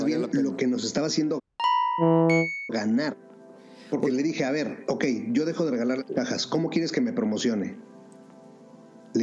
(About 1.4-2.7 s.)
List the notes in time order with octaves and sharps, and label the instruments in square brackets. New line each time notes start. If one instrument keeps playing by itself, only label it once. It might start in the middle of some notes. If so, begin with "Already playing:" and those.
[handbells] A#5 B5
[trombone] E3
[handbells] C#7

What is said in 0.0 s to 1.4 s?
bien lo que nos estaba haciendo